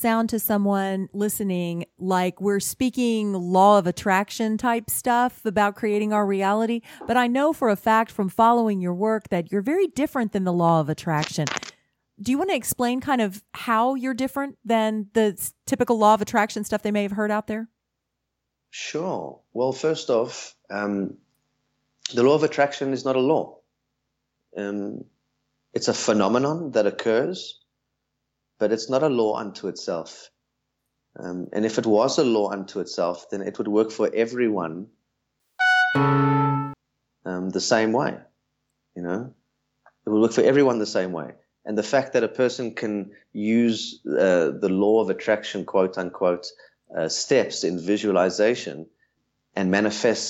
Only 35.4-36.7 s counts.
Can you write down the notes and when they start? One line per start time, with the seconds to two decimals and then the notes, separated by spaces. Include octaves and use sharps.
35.60 F#5
35.95 C#3 A4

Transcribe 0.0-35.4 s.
sound to someone listening like we're speaking law of attraction type stuff about creating our reality. But I know for a fact from following your work that you're very different than the law of attraction do you want to explain kind of how you're different than the typical law of attraction stuff they may have heard out there? Sure. Well, first off, um, the law of attraction is not a law. Um, it's a phenomenon that occurs, but it's not a law unto itself. Um, and if it was a law unto itself, then it would work for everyone